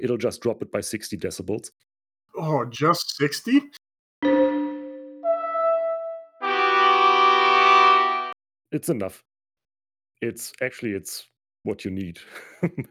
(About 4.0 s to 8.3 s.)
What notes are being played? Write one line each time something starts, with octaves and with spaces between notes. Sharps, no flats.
D4 C5
E5
B3 E4 F#4 G4 D6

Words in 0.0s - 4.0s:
It'll just drop it by sixty decibels. Oh, just 60?